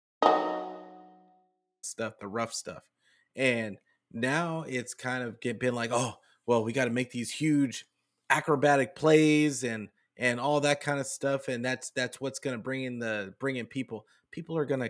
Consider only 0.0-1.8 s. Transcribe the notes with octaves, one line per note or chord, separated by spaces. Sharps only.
F#3 D#4